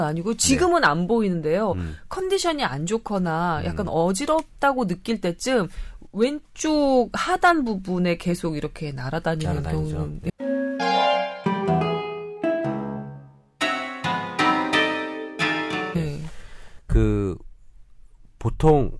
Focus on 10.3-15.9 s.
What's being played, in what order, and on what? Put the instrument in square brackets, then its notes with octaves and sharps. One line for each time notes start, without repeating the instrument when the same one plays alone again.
[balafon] A#3 C4 [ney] C#5
[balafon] F#3 [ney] A#4 [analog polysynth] F5 G5 C6 [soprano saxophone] G#5
[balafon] C5 E5 B5 [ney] D5
[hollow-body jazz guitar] G3
E2
G#4
E4
C#2
[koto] C4 F#4 C#5 E5 F#5
F3 G#3 B3
F#3 G3 B3 C4 D#4 G4
D#4 G4 A4 D5 D#5
D#4 F4 G4 A4 D5 G#5
F#3 D5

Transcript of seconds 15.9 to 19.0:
네. 그 보통